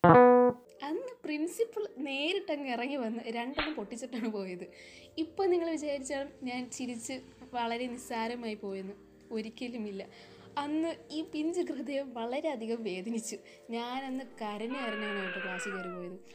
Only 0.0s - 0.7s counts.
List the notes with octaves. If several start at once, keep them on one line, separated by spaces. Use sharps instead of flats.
F3
E3
B3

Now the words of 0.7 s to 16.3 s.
അന്ന് പ്രിൻസിപ്പൾ നേരിട്ടങ്ങ് ഇറങ്ങി വന്ന് രണ്ടെണ്ണം പൊട്ടിച്ചിട്ടാണ് പോയത്. ഇപ്പം നിങ്ങൾ വിചാരിച്ചാൽ ഞാൻ ചിരിച്ച് വളരെ നിസ്സാരമായി പോയെന്ന് ഒരിക്കലുമില്ല. അന്ന് ഈ പിഞ്ച് ഹൃദയം വളരെയധികം വേദനിച്ചു. ഞാനന്ന് കരഞ്ഞു ക്ലാസ്സിൽ കയറി പോയത്.